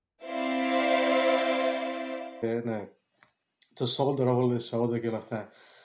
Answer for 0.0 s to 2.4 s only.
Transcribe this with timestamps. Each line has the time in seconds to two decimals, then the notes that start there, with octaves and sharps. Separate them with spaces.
0.24 C4 E4 C5 D5 E5 F5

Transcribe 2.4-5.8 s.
ναι, το shoulder over the shoulder και όλα αυτά.